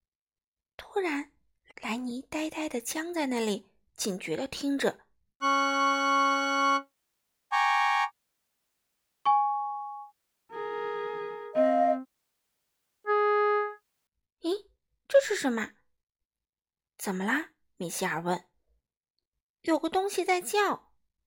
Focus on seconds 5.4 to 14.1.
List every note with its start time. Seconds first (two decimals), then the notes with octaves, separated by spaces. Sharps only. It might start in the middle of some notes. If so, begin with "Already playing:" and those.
5.42 C#4 C#6 F#6
7.52 G5 G#5 A#5 C#6 D6
9.25 G#5 C#6
10.52 G#4 A#4
11.55 C4 D#5 F5
13.07 G#4